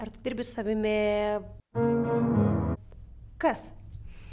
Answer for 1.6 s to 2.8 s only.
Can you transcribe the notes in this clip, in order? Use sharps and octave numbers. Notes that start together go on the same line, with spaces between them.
E2 A#2 C#3 A#3
A#2 A#3
G#2 G#3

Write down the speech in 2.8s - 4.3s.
Kas?